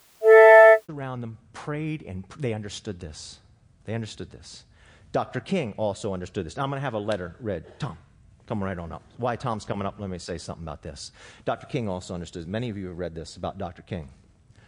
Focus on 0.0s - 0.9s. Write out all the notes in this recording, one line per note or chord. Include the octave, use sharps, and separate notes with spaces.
A4 E5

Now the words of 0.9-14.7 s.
around them prayed and they understood this. They understood this. Dr. King also understood this. Now I'm going to have a letter read. Tom. Come right on up. Why Tom's coming up, let me say something about this. Dr. King also understood. Many of you have read this about Dr. King.